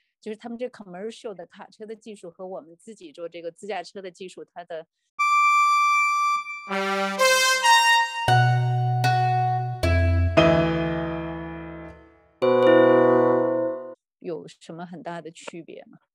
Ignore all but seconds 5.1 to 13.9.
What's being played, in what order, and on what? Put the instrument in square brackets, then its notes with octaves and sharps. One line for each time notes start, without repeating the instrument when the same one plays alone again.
[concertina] D6
[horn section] G3
C5
A#5
[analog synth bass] B2 [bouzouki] F#5
[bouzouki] F#4
[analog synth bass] F2 [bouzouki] E4
[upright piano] D2 E3 D#5 E5 D#7 G7
[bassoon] B2 [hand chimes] C5
[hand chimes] E4 C5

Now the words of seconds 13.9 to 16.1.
有什么很大的区别吗？